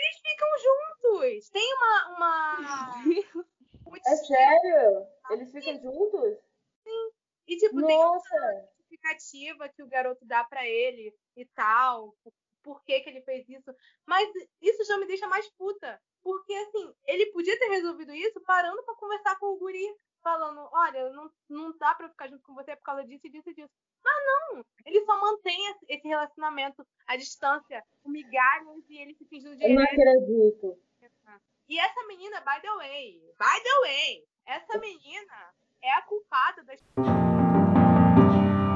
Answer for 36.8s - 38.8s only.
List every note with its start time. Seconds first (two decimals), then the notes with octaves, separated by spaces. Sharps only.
36.97 C3
37.07 F2 A#2
37.39 F2
37.55 G2
37.75 F2 A#2
37.96 F2 A#2
38.17 G2 C3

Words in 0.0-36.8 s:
ficam juntos. Tem uma. uma... um É sério? Eles ficam juntos? E, tipo, tem Nossa! justificativa que o garoto dá pra ele e tal, por, por que, que ele fez isso. Mas isso já me deixa mais puta. Porque, assim, ele podia ter resolvido isso parando pra conversar com o guri, falando: olha, não, não dá pra eu ficar junto com você por causa disso e disso e disso. Mas não! Ele só mantém esse- relacionamento à distância, com migalhas e ele se fingindo de Eu não acredito. E essa menina, by the way, by the way, essa menina é a culpada das